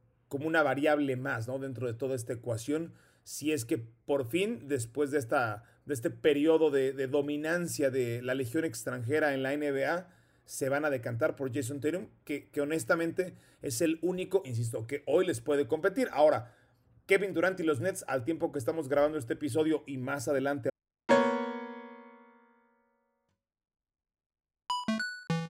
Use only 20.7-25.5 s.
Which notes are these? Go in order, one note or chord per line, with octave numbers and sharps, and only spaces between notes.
A#3 B3 C#5
B5
A3
F#6
E3